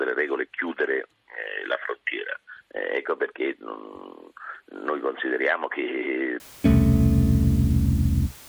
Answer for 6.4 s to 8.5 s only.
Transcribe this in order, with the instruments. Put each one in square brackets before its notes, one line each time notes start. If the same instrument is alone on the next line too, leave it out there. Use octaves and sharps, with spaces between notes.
[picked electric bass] E1 C2 A3 C#4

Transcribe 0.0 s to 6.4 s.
delle regole, chiudere la frontiera. Ecco perché non, noi consideriamo che